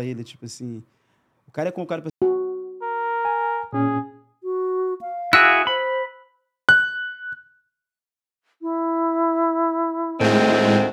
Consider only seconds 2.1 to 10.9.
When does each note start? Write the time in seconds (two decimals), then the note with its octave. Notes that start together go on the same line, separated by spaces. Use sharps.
2.22 F#4
2.82 A#4
3.25 G#5
3.73 A#2 C#4 G#4
4.44 F#4
5.01 F5
5.33 E4 F#4 G#4 E6 F#6
5.67 C5 B5
6.69 F#6
8.62 E4
10.20 D2 A2 D#3 G#3 C4